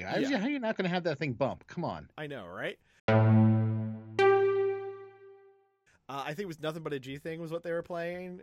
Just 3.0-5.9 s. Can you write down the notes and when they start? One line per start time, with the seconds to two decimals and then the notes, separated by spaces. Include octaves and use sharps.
3.08 A2
4.19 G4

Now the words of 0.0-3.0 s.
How, yeah. how are you not going to have that thing bump? Come on. I know, right?